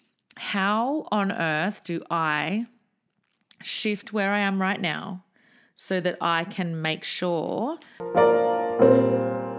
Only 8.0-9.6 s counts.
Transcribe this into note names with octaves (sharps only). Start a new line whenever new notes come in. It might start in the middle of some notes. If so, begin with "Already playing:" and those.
Already playing: F3 A#4
F3 A#3 F4 A#4 D5
A#2 G3 C4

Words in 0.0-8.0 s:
how on earth do I shift where I am right now so that I can make sure